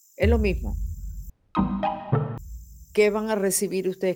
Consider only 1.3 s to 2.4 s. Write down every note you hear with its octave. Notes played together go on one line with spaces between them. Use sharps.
A1 G3 B3 D#4 C6 D#6
D#5 G5 G#5 A#5 B5
B2 D3 A#3 A4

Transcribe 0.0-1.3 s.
Es lo mismo.